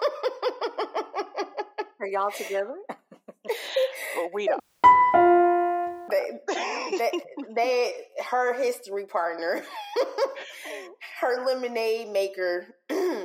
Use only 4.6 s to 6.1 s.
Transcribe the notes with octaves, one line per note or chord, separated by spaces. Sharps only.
B5
F4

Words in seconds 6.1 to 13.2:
They, they, they, her history partner, her lemonade maker,